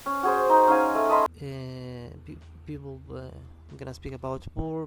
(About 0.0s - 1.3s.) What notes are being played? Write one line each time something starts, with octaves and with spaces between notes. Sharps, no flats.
C#4
F#4 G#4 C5
D#4
C#4 D#4 F5 G#5
A3
D#5 A5 B5 C6